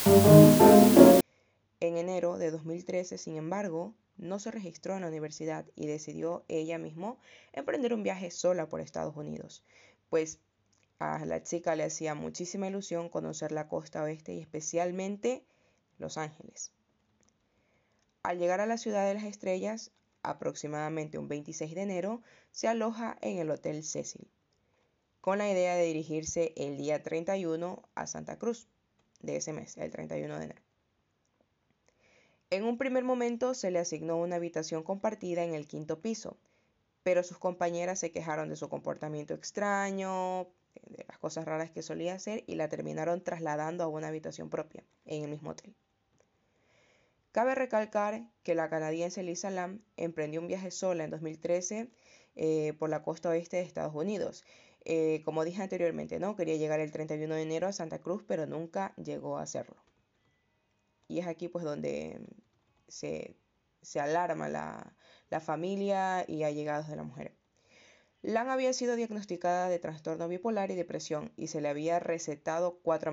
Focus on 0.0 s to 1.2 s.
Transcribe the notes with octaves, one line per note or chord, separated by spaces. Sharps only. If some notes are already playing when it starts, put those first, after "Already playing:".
G2
D#3 G#3
B2
G#3 C4 F4 A4
B2
F#3 A#3 C#4 F4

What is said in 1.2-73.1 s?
En enero de 2013, sin embargo, no se registró en la universidad y decidió ella misma emprender un viaje sola por Estados Unidos, pues a la chica le hacía muchísima ilusión conocer la costa oeste y especialmente Los Ángeles. Al llegar a la ciudad de las estrellas, aproximadamente un 26 de enero, se aloja en el Hotel Cecil, con la idea de dirigirse el día 31 a Santa Cruz de ese mes, el 31 de enero. En un primer momento se le asignó una habitación compartida en el quinto piso, pero sus compañeras se quejaron de su comportamiento extraño, de las cosas raras que solía hacer y la terminaron trasladando a una habitación propia en el mismo hotel. Cabe recalcar que la canadiense Lisa Lam emprendió un viaje sola en 2013 eh, por la costa oeste de Estados Unidos. Eh, como dije anteriormente, ¿no? Quería llegar el 31 de enero a Santa Cruz, pero nunca llegó a hacerlo. Y es aquí pues donde se, alarma la, la familia y allegados de la mujer. Lan había sido diagnosticada de trastorno bipolar y depresión y se le había recetado cuatro